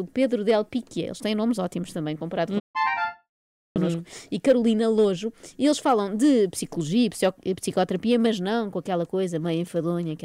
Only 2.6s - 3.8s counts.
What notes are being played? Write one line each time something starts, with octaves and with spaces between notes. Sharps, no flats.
A5 C6
G5 A#5
F5 A5